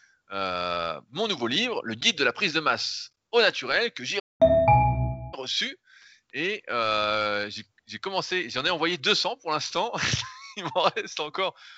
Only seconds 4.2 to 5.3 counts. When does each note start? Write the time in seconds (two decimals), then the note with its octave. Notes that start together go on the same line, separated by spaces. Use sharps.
4.42 D1 C4 E5
4.68 C2 B2 G#5